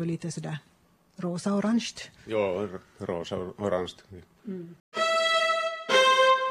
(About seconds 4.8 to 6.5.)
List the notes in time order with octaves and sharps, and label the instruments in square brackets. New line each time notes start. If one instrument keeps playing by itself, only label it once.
[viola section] E5
C5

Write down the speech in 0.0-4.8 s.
Lite sådär rosa-orange? Ja, rosa-orange. Mm.